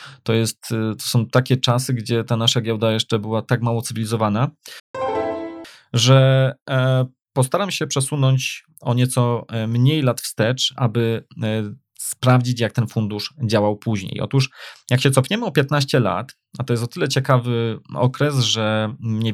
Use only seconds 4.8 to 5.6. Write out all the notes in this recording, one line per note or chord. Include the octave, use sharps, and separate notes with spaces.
C5
G5
A4
E4